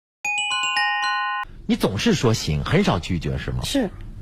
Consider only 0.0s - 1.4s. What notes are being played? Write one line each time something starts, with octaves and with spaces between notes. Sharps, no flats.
G#5 D#7
F#7
C6 F#6 F#7
F7
G#5 A#6
C6 F#6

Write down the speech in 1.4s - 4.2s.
你总是说行，很少拒绝，是吗？是。